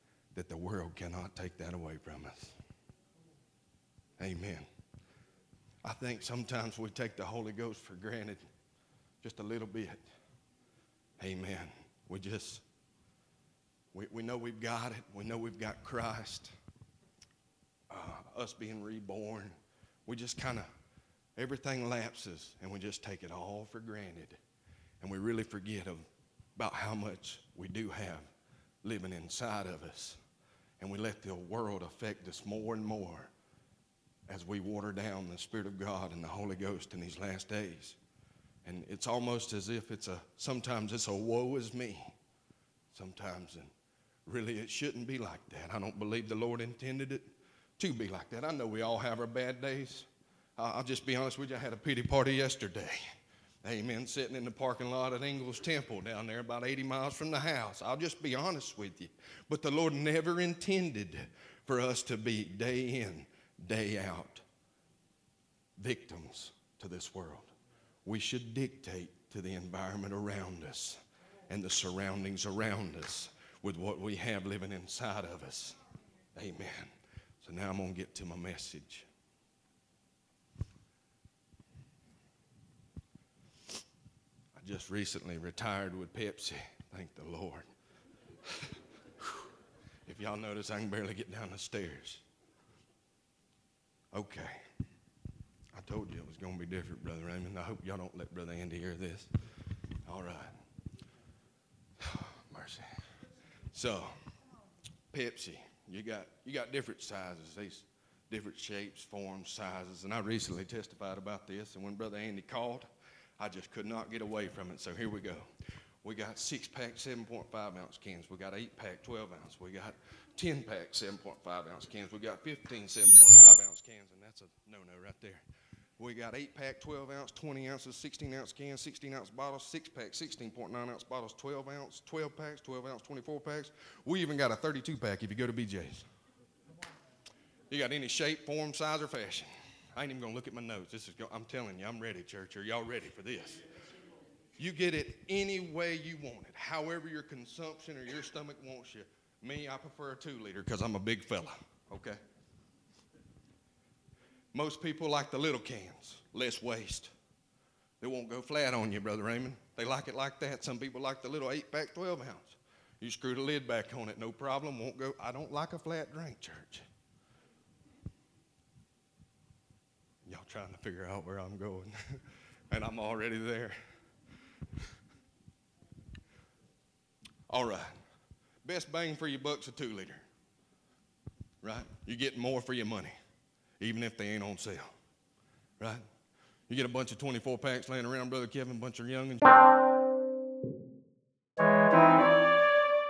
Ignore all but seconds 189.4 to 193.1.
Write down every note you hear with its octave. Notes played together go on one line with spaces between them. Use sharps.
C4 D4
E3 G#3 C#5
E3 C4 D#4 E4
C#5 D5